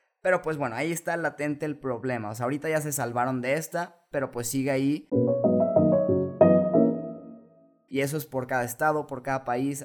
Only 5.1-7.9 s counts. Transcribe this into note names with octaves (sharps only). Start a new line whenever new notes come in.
B2 A#3 C#4 B4
C#5
G#2 F#3 B3 D#5
E5
F#2 D#3 A#3 D#5
C#5
F#2 C#3 F#3
F#2 E3 B3 D#5
E3 A#3 C#4 E5